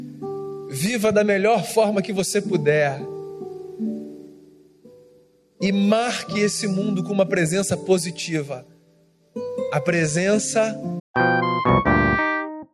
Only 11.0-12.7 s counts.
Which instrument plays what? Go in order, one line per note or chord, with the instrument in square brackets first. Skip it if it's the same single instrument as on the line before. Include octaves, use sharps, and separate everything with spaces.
[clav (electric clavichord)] B2 F3 [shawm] G5
[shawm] C6
[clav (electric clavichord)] C2 F2 B2 [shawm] C#6
[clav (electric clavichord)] D2 G2 A#2 [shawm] G4
[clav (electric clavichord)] D#4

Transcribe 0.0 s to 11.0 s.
Viva da melhor forma que você puder. E marque esse mundo com uma presença positiva. A presença